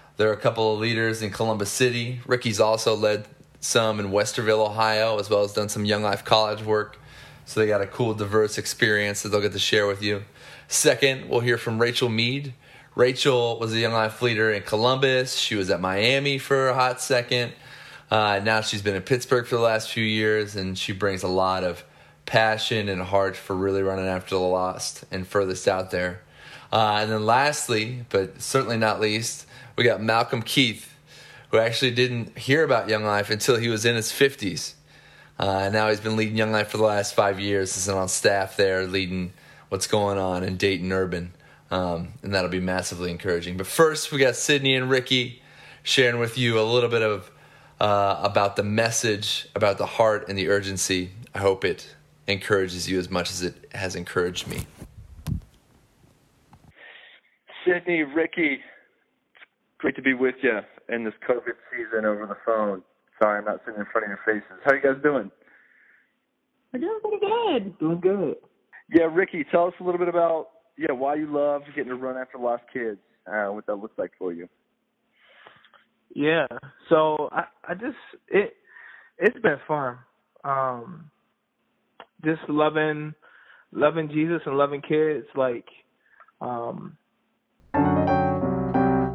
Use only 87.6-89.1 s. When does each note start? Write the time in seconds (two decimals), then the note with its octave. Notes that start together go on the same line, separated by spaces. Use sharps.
87.74 F#2 D3 F#3 A5
87.85 F#5
87.96 D#5
88.07 F#2 D3 F#3 G5
88.41 C2 C3 F#3
88.74 C2 C3 F#3 G5